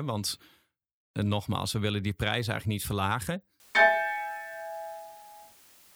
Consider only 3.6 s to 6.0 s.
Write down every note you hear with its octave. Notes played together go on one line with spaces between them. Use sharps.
E5 G#5 G6 A6 C#7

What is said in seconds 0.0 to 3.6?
Want eh, nogmaals, we willen die prijs eigenlijk niet verlagen.